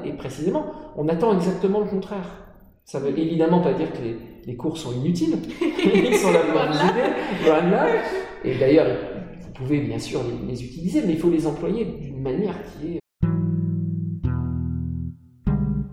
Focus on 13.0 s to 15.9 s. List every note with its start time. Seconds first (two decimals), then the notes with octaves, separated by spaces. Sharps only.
13.22 G#2 E3 F#3
14.23 E2 B2
15.47 B1 D3 G3 G#3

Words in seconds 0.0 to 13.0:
et précisément, on attend exactement le contraire. Ça veut évidemment pas dire que les, cours sont inutiles, ils sont là pour vous aider, Et d'ailleurs, vous pouvez bien sûr les, utiliser, mais il faut les employer d'une manière qui est